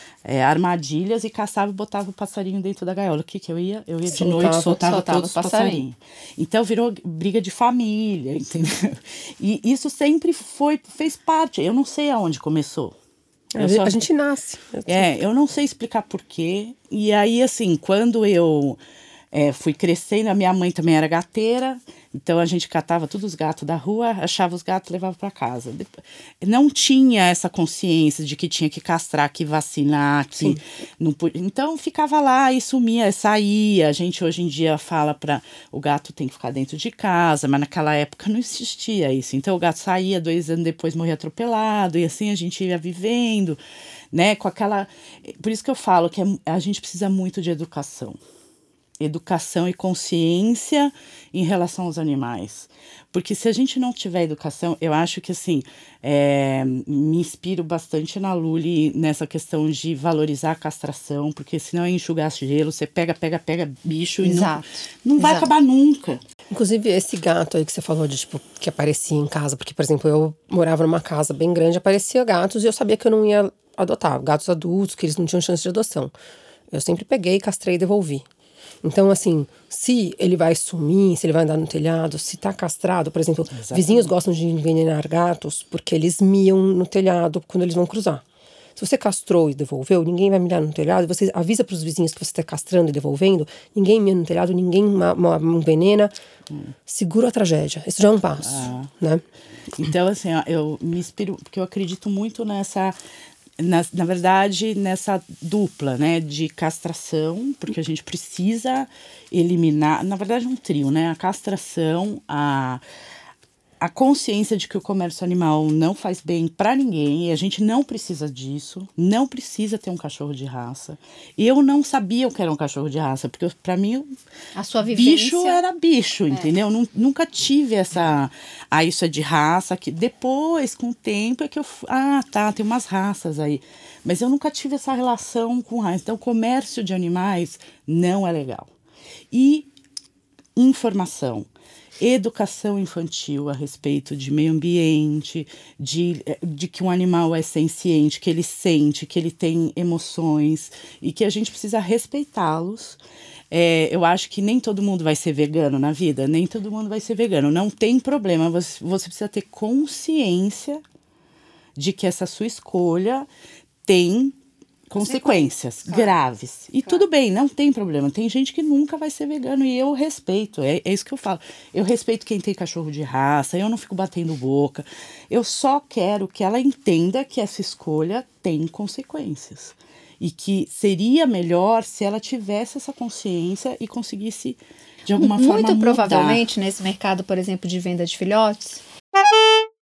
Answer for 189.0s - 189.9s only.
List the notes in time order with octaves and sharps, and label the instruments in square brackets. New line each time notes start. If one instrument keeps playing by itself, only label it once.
[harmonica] G4
G#5
A4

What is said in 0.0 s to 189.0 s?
é, armadilhas e caçava e botava o passarinho dentro da gaiola. O que que eu ia? Eu ia de Soltava- noite, soltava, soltava todos os os passarinhos. Então virou briga de família, entendeu? E isso sempre foi, fez parte. Eu não sei aonde começou. A, Eu gente- só- a gente nasce. é, eu não sei explicar porquê. E aí, assim, quando eu é, fui crescendo, a minha mãe também era gateira, então a gente catava todos os gatos da rua, achava os gatos e levava para casa. Não tinha essa consciência de que tinha que castrar, que vacinar, que não podia. Então ficava lá e sumia, saía. A gente hoje em dia fala para o gato tem que ficar dentro de casa, mas naquela época não existia isso. Então o gato saía, dois anos depois morria atropelado, e assim a gente ia vivendo, né? Com aquela. Por isso que eu falo que é- a gente precisa muito de educação educação e consciência em relação aos animais. Porque se a gente não tiver educação, eu acho que assim, é, me inspiro bastante na Luli nessa questão de valorizar a castração, porque senão é enxugar gelo, você pega, pega, pega bicho Exato. e não, não vai Exato. acabar nunca. Inclusive, esse gato aí que você falou de, tipo, que aparecia em casa, porque, por exemplo, eu morava numa casa bem grande, aparecia gatos e eu sabia que eu não ia adotar. Gatos adultos, que eles não tinham chance de adoção. Eu sempre peguei, castrei e devolvi. Então, assim, se ele vai sumir, se ele vai andar no telhado, se tá castrado, por exemplo, vizinhos gostam de envenenar gatos porque eles miam no telhado quando eles vão cruzar. Se você castrou e devolveu, ninguém vai mirar no telhado. Você avisa para os vizinhos que você está castrando e devolvendo. Ninguém mia no telhado, ninguém envenena. Segura a tragédia. Isso já é um passo, né? Então, assim, ó, eu me inspiro, porque eu acredito muito nessa. Na, na verdade, nessa dupla, né, de castração, porque a gente precisa eliminar, na verdade, um trio, né, a castração, a, a consciência de que o comércio animal não faz bem para ninguém e a gente não precisa disso, não precisa ter um cachorro de raça. Eu não sabia o que era um cachorro de raça, porque para mim A sua vivência. bicho era bicho, entendeu? Nun- Nunca tive essa. Ah, isso é de raça. Que depois, com o tempo, é que eu. Ah, tá, tem umas raças aí. Mas eu nunca tive essa relação com raça. Então, o comércio de animais não é legal. E informação. Educação infantil a respeito de meio ambiente, de, eh, de que um animal é senciente, que ele sente, que ele tem emoções e que a gente precisa respeitá-los. É, eu acho que nem todo mundo vai ser vegano na vida, nem todo mundo vai ser vegano. Não tem problema, você, você precisa ter consciência de que essa sua escolha tem consequências graves. E tudo bem, não tem problema. Tem gente que nunca vai ser vegano e eu respeito. É, é isso que eu falo. Eu respeito quem tem cachorro de raça, eu não fico batendo boca. Eu só quero que ela entenda que essa escolha tem consequências. E que seria melhor se ela tivesse essa consciência e conseguisse, de alguma forma, Muito mudar. provavelmente nesse mercado, por exemplo, de venda de filhotes,